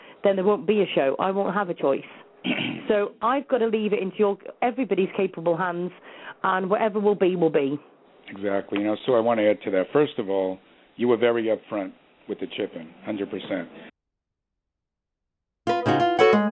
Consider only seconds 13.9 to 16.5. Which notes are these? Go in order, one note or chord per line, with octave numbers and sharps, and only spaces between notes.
F4 B4
C#3 D#4 F4 F#4
F4
F#4 A4 B4 C#5 F#5
G#3